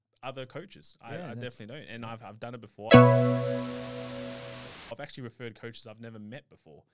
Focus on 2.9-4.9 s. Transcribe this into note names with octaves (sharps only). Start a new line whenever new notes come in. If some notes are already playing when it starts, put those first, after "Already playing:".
B2 B3 B4 C#5 E5